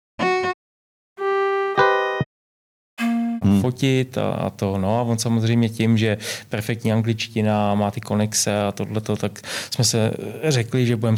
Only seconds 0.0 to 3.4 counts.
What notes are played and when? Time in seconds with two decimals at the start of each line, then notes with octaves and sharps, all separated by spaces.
0.19 F#4
1.19 G4
1.78 G4 B4 C5 D#5
2.99 A#3